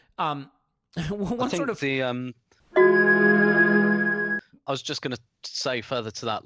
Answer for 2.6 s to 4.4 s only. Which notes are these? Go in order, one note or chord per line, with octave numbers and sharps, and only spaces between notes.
E3 G#3 F4 F#4 D#5 G#6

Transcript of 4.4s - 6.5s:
I was just going to say further to that.